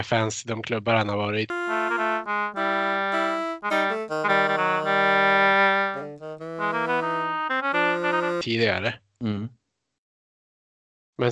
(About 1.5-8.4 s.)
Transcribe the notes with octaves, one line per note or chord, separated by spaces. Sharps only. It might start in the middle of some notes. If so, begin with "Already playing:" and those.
Already playing: F4
A3
A#3
A3
G#3
G3 E4
E4
G#3
G3 D#4
A3
D#3
G#3
D#3 G3
G3
F#3
G3
C#3
D3
D#3
E3
G#3
A#3
B3
D#4
C4
C#4
F3 D4
D4
D#4
D4